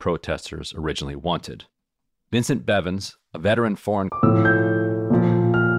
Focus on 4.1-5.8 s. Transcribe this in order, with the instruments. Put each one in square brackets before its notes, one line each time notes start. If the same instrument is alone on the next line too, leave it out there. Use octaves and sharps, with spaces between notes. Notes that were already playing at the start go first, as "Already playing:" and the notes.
[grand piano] D6
A2 F3 E6
G6
A#2 F3
F6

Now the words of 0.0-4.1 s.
protesters originally wanted. Vincent Bevins, a veteran foreign